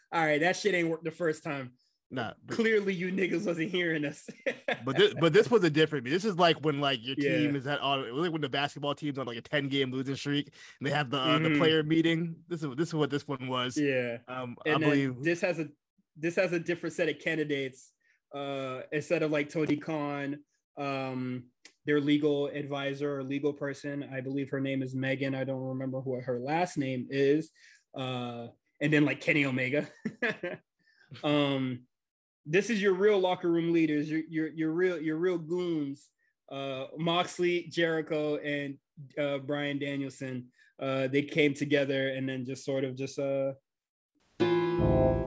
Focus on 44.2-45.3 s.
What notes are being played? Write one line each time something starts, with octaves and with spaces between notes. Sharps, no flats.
E3 F4
A1 D2 G#2 C3